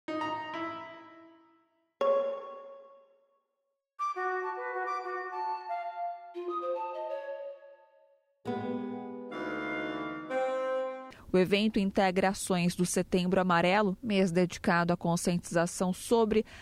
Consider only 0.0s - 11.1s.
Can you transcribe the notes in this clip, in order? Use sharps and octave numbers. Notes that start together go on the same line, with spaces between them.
D#4
A#5
E4
C#5
D6
F#4
A5
B4
F#4
D6
F#4
A5
F5
F4
D#6
C5
A5
D#5
C#5
G#3 B3 G4
D2 E3 D#4 F5
C4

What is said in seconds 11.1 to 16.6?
O evento integra ações do Setembro Amarelo, mês dedicado à conscientização sobre